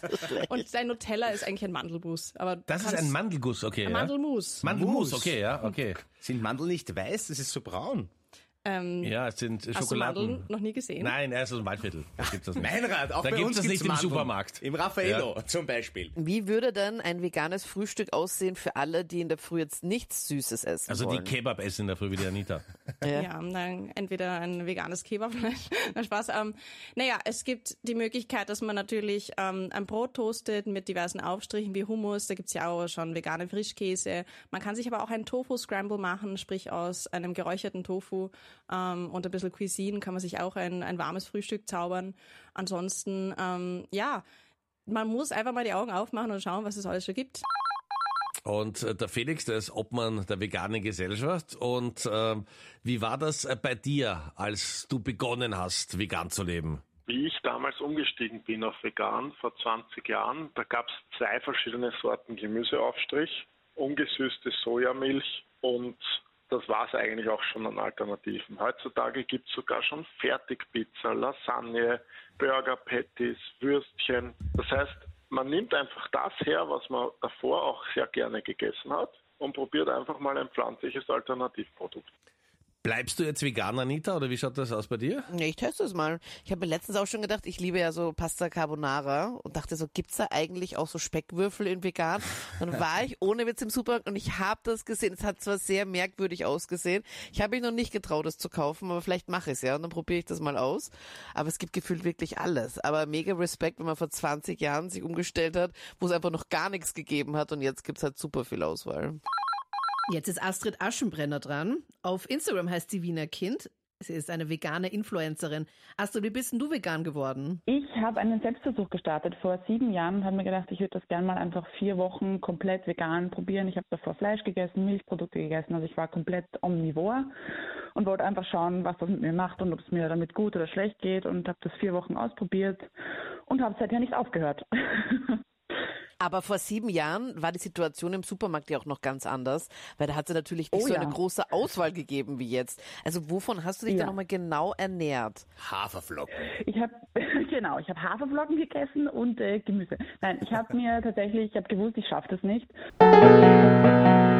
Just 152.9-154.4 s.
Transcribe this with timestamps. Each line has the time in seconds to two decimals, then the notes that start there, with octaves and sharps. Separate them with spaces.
153.00 F#3 A4
153.13 G#4
153.22 B2 A4
153.42 F#3
153.63 B2
153.84 B2
154.05 F#3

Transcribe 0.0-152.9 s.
Und dein Nutella ist eigentlich ein Mandelmus. Aber Das ist ein Mandelguss, okay. ein ja? Mandelmus. Mandelmus, Mus. okay, ja, okay. Sind Mandeln nicht weiß? Das ist so braun. Ähm, Ja, es sind hast du Schokoladen. Mandeln noch nie gesehen? Nein, er ist aus dem Waldviertel. Da gibt's das nicht. Meinrad, auch Da bei gibt's uns das nicht im Mandeln. Supermarkt. Im Raffaello zum Beispiel. Wie würde denn ein veganes Frühstück aussehen für alle, die in der Früh jetzt nichts Süßes essen Also die wollen? Kebab essen in der Früh wie die Anita. Ja. Ja, dann entweder ein veganes Kebabfleisch, na Spaß. Ähm, naja, es gibt die Möglichkeit, dass man natürlich ähm, ein Brot toastet mit diversen Aufstrichen wie Hummus. Da gibt's ja auch schon vegane Frischkäse. Man kann sich aber auch einen Tofu-Scramble machen, sprich aus einem geräucherten Tofu ähm, und ein bisschen Cuisine kann man sich auch ein, ein warmes Frühstück zaubern. Ansonsten, ähm, ja, man muss einfach mal die Augen aufmachen und schauen, was es alles schon gibt. Und äh, der Felix, der ist Obmann der veganen Gesellschaft. Und ähm, wie war das äh, bei dir, als du begonnen hast, vegan zu leben? Wie ich damals umgestiegen bin auf vegan vor 20 Jahren, da gab es zwei verschiedene Sorten Gemüseaufstrich, ungesüßte Sojamilch und das war es eigentlich auch schon an Alternativen. Heutzutage gibt es sogar schon Fertigpizza, Lasagne, Burger Patties, Würstchen. Das heißt, man nimmt einfach das her, was man davor auch sehr gerne gegessen hat und probiert einfach mal ein pflanzliches Alternativprodukt. Bleibst du jetzt vegan, Anita, oder wie schaut das aus bei dir? Nee, ich teste es mal. Ich habe mir letztens auch schon gedacht, ich liebe ja so Pasta Carbonara und dachte so, gibt's da eigentlich auch so Speckwürfel in vegan? Dann war ich ohne Witz im Supermarkt und ich habe das gesehen. Es hat zwar sehr merkwürdig ausgesehen. Ich habe mich noch nicht getraut, es zu kaufen, aber vielleicht mache ich es ja und dann probiere ich das mal aus. Aber es gibt gefühlt wirklich alles. Aber mega Respekt, wenn man vor 20 Jahren sich umgestellt hat, wo es einfach noch gar nichts gegeben hat und jetzt gibt's halt super viel Auswahl. Jetzt ist Astrid Aschenbrenner dran. Auf Instagram heißt sie Wiener Kind. Sie ist eine vegane Influencerin. Astrid, wie bist denn du vegan geworden? Ich habe einen Selbstversuch gestartet vor sieben Jahren und habe mir gedacht, ich würde das gerne mal einfach vier Wochen komplett vegan probieren. Ich habe davor Fleisch gegessen, Milchprodukte gegessen, also ich war komplett omnivor und wollte einfach schauen, was das mit mir macht und ob es mir damit gut oder schlecht geht und habe das vier Wochen ausprobiert und habe seither nicht aufgehört. Aber vor sieben Jahren war die Situation im Supermarkt ja auch noch ganz anders, weil da hat es natürlich nicht Oh so ja. eine große Auswahl gegeben wie jetzt. Also wovon hast du dich Ja. da nochmal genau ernährt? Haferflocken. Ich habe Genau, ich habe Haferflocken gegessen und äh, Gemüse. Nein, ich habe mir tatsächlich, ich habe gewusst, ich schaffe das nicht